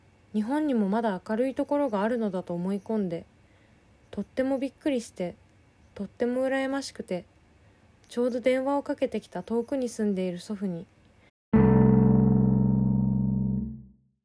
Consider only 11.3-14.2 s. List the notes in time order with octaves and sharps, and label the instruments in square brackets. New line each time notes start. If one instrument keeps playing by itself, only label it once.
[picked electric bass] C2 A3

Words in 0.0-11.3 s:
日本にもまだ明るいところがあるのだと思い込んでとってもびっくりしてとっても羨ましくてちょうど電話をかけてきた遠くに住んでいる祖父に